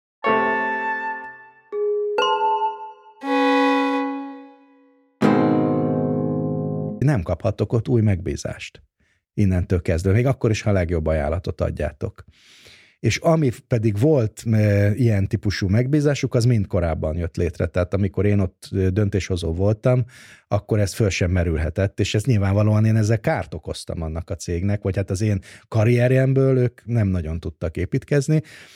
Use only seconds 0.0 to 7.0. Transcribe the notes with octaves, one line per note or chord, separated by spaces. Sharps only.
C3 A3 C#5 A5
G#4
B4 A5 C6
C#4 B4
G#2 B2 D#3 G#3 C4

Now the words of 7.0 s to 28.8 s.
nem kaphattok ott új megbízást innentől kezdve, még akkor is, ha a legjobb ajánlatot adjátok és ami pedig volt ilyen típusú megbízásuk, az mind korábban jött létre. Tehát amikor én ott döntéshozó voltam, akkor ez föl sem merülhetett, és ez nyilvánvalóan én ezzel kárt okoztam annak a cégnek, vagy hát az én karrierjemből ők nem nagyon tudtak építkezni.